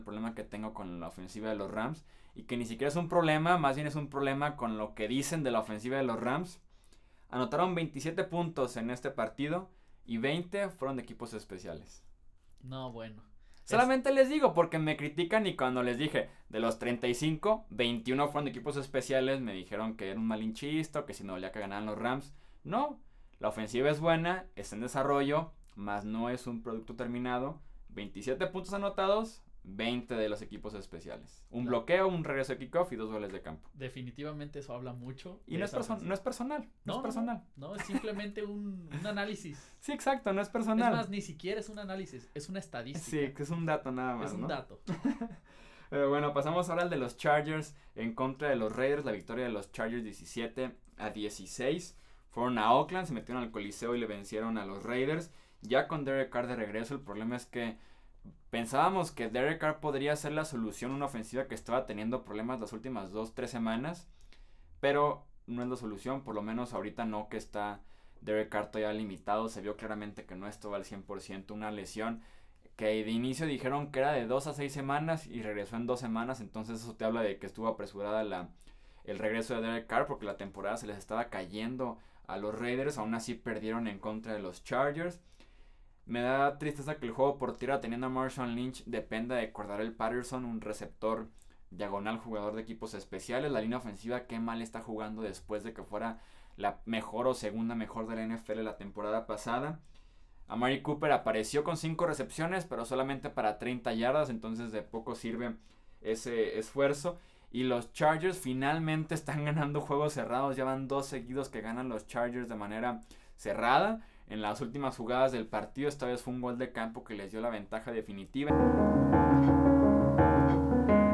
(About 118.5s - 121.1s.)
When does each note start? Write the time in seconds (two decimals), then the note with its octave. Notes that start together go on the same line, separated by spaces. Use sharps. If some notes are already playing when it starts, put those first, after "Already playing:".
Already playing: D#2 C#3
118.59 B3
118.78 G#3
118.94 C#3
119.13 D#2
119.30 C#3
119.48 D#2
119.65 C#4
119.83 G#3
120.00 C#3
120.18 D#2
120.36 C#3
120.53 D#2
120.71 B3
120.89 G#3